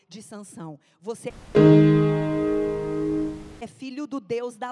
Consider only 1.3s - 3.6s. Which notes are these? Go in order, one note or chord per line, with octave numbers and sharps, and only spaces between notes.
D#3 G#3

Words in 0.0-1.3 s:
de Sansão. Você